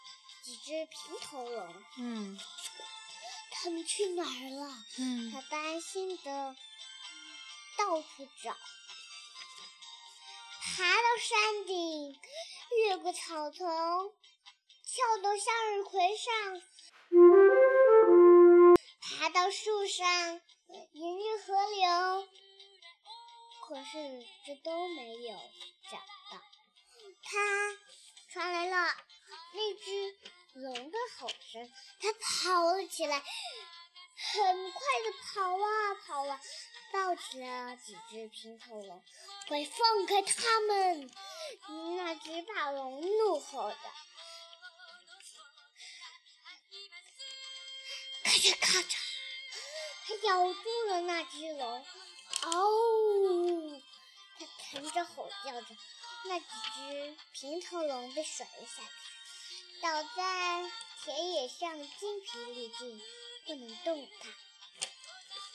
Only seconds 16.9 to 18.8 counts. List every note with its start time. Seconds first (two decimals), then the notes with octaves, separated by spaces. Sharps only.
17.13 F4
17.31 G4
17.50 C5
17.68 C5
17.86 A4
18.05 F4